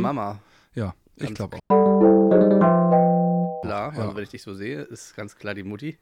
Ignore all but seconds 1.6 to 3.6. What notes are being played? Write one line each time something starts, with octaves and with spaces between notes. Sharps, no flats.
G3 A4 D5 F#5 B5
G3
E4 A4 C5 E5 G5
F#3 D#4 G#4 C5 D#5
G3
G3
F3 B4 E5 G5 C6
B4 D#5 G5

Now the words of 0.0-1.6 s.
der Mama. Ja, ich Ganz glaube auch.